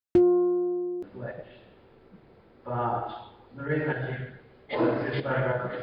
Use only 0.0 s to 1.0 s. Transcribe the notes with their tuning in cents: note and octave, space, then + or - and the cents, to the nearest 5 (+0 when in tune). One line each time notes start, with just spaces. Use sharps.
F4 +30